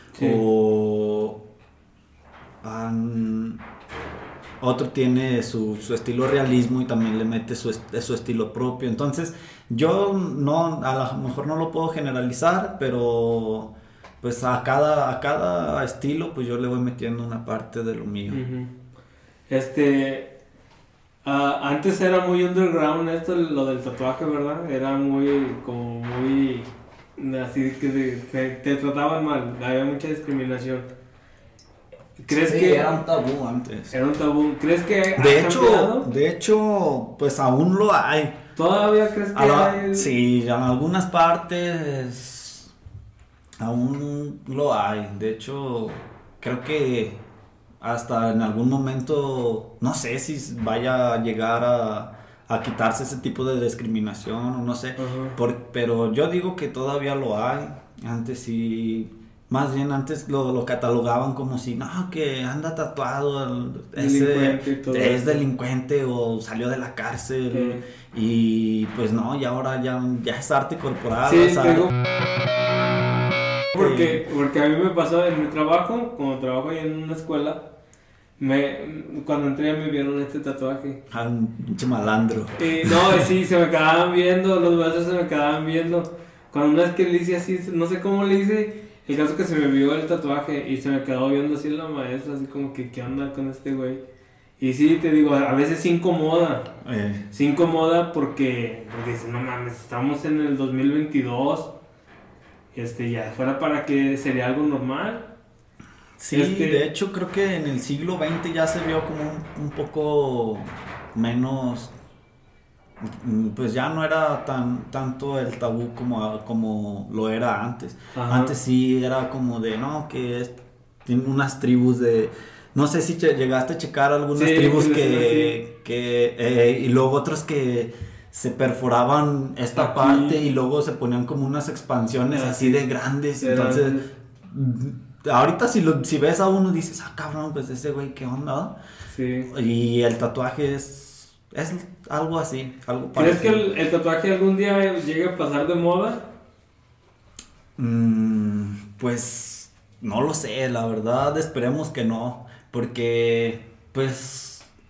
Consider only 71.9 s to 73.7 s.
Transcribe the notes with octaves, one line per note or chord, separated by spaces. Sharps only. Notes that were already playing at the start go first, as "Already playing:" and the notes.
Already playing: B2
F#3 C#5
B4
C#5
B2 C#5
D#5
F#3
B2
B2 C#5